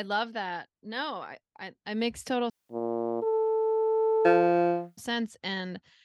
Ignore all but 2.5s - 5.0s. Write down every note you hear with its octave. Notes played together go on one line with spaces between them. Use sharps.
A#2
A4
F3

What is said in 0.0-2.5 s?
love that. No I, I it makes total